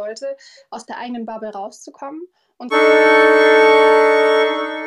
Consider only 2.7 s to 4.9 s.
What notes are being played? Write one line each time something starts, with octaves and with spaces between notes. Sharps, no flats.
D4 D#4 A4 C#6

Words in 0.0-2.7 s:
sollte, aus der eigenen Bubble rauszukommen und